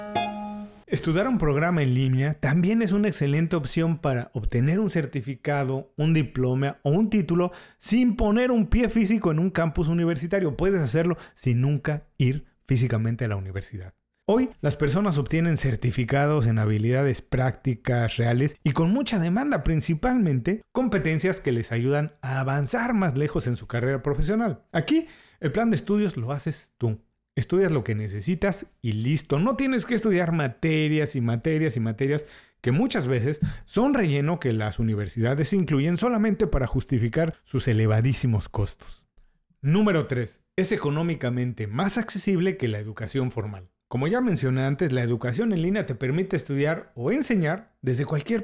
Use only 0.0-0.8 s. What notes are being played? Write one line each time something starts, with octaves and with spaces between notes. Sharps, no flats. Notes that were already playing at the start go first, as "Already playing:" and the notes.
Already playing: G#3
F5 G#5